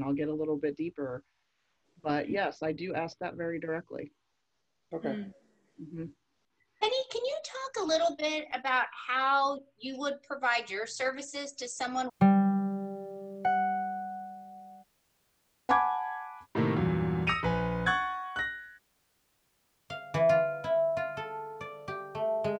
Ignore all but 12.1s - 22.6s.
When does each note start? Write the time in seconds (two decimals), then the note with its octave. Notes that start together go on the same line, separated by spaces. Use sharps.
12.21 G3
13.45 F#5
15.69 F#5 G#5 A5 B5 D6 G#6
16.55 A2 C3 D#3 A3 A#3
16.76 E2 G2 A#2 F#3
17.27 D#6 E6 A#6 C#7 D#7 F7
17.43 A#1 B4 G#5
17.86 F#5 C#6 F#6 G#6 A6
18.36 F#6 A#6
19.90 F5
20.14 E3
20.29 F4
20.64 E4
20.97 F4
21.17 A4
21.61 D5
21.88 G4
22.15 A3
22.44 G#3